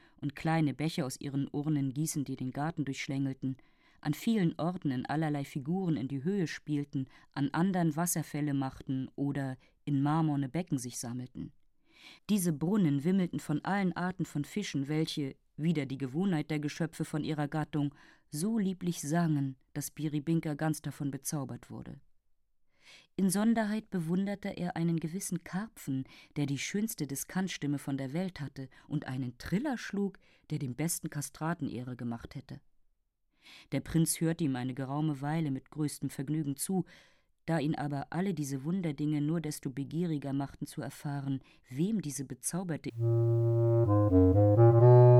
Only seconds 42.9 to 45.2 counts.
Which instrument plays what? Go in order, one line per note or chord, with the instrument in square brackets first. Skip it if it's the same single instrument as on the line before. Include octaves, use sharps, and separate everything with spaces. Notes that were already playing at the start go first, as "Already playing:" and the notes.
[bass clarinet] A#2
G#2
F#2
G#2
A#2
A#2
B2